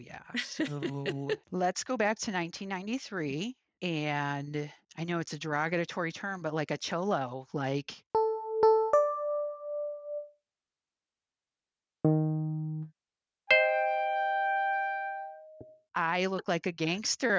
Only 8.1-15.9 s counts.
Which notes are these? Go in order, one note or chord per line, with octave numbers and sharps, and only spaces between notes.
A4
A4
D5
D#3
C5 D#5 G5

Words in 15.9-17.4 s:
I look like a gangster,